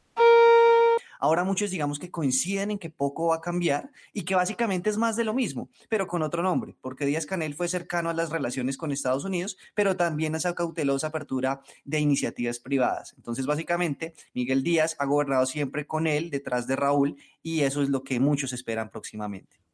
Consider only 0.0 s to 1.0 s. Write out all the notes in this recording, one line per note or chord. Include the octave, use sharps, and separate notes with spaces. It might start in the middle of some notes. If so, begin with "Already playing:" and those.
A#4